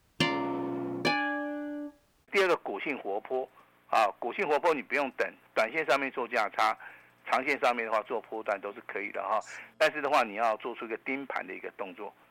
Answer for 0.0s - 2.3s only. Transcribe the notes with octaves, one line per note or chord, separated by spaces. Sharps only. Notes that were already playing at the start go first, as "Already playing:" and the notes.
B1 C#4 F4 D5 A#5 C6
D4 D5 G#5